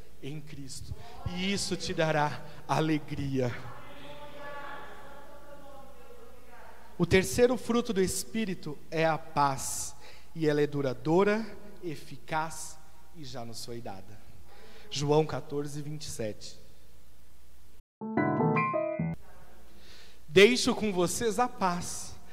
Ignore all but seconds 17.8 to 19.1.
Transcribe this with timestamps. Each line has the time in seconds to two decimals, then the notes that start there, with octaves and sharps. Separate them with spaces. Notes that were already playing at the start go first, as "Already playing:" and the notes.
18.01 A3
18.17 G#2 B2 D3 E4 F#6 B6
18.39 B2 D#3 E3 A3 B3 A4
18.56 C6 B6 C7 D7 D#7
18.73 E4 D#5 E5
18.99 E2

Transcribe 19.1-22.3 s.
Deixo com vocês a paz,